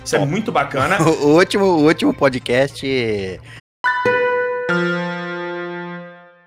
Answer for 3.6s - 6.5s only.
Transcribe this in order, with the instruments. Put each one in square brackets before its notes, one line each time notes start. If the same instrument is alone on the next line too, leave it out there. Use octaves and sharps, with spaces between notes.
[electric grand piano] B5 F#6 A6
[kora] B4
[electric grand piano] F3 F6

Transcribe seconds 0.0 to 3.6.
Isso é muito bacana. O, o último, o último podcast,